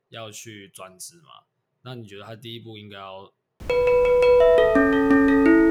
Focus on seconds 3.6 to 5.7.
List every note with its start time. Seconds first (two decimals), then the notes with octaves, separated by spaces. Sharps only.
3.70 B4
3.87 B4
4.05 B4
4.22 B4
4.40 E5
4.58 A4
4.75 C#4
4.93 A4
5.11 C#4
5.28 A4
5.46 E4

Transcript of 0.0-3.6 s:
要去转职嘛？那你觉得他第一步应该要